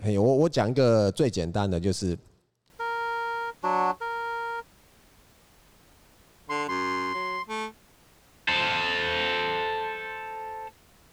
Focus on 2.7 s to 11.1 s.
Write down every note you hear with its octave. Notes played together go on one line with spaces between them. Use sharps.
A#4
F#3 D4 F#4
A#4
D3 C6
F#2 C6
F#3
A3
A4 C5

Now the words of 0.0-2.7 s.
嘿，我我讲一个最简单的，就是